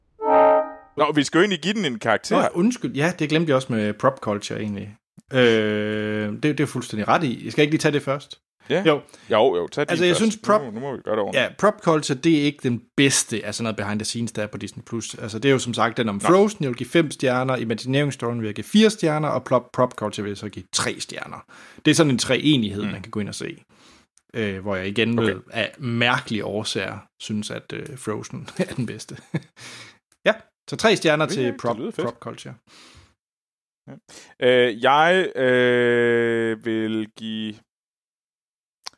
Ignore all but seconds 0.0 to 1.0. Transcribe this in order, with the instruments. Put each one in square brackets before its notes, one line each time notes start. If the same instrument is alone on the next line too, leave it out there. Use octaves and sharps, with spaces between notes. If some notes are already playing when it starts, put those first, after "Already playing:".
[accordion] A4
D#4
C#4
G5
D#5